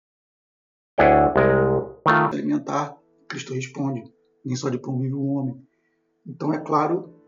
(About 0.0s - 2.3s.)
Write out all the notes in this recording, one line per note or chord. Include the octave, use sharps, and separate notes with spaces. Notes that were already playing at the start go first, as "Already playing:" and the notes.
D2 D4 E4 G#4 C#5 G5
C2 G#3 A#4
D#3 A3 F4